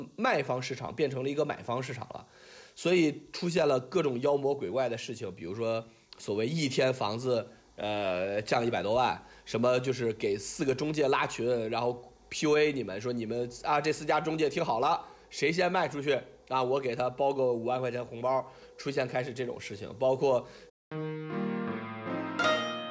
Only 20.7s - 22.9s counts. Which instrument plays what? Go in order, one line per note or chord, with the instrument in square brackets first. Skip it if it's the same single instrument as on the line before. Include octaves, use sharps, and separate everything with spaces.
[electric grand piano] D#3
G3 A#3 F4
A2
F3 C4 D#4
[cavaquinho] F5
[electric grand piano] A#2 [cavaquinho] D#5